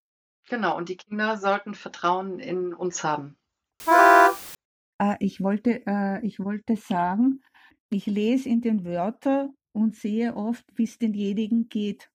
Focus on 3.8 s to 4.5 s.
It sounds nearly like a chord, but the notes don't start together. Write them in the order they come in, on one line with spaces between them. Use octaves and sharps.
E4 F4 B4 G4